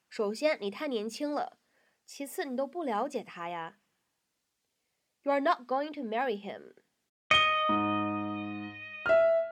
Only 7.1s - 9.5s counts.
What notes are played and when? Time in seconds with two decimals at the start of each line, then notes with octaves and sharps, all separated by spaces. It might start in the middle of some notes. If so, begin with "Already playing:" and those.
7.31 D#5 C#7 G7
7.69 G#2
9.06 E5 F6